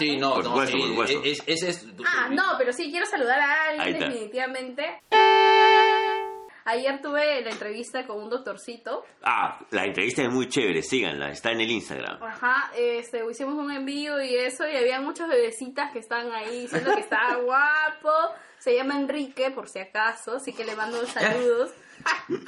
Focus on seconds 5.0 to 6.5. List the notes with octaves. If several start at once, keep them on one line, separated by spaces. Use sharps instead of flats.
G4 A4